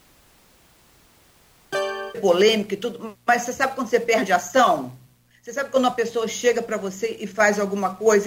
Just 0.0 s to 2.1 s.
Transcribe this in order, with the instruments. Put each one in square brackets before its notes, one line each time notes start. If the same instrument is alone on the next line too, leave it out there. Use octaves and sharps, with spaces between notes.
[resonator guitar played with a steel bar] A3 G4 [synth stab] D5 G6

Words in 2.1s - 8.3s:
polêmica e tudo, mas você sabe quando você perde ação? Você sabe quando uma pessoa chega para você e faz alguma coisa